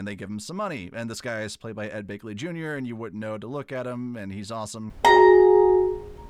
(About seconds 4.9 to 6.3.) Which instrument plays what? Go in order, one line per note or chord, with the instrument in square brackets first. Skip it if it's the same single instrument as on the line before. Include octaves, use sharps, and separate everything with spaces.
[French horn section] F#4 G#4 [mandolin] A#5